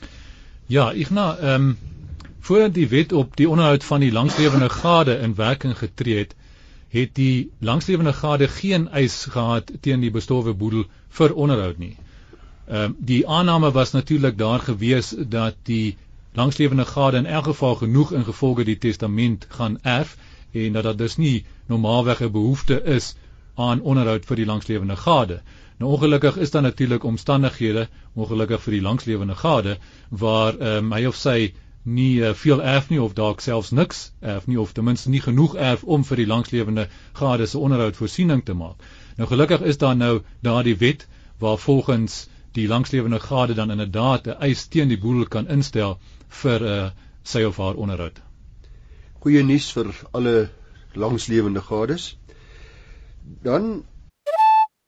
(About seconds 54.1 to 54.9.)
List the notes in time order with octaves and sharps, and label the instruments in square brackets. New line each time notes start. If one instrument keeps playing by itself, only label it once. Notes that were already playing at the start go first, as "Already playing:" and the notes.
[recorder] D5
E5
A5